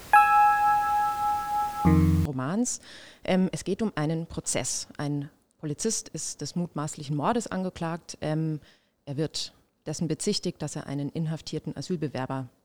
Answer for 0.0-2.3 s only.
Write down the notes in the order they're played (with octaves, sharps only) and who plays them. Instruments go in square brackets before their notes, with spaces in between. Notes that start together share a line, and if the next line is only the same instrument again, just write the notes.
[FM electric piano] G#5 E6
F2 D#3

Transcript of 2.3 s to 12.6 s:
Romans. Ähm, es geht um einen Prozess. Ein Polizist ist des mutmaßlichen Mordes angeklagt. Ähm, er wird dessen bezichtigt, dass er einen inhaftierten Asylbewerber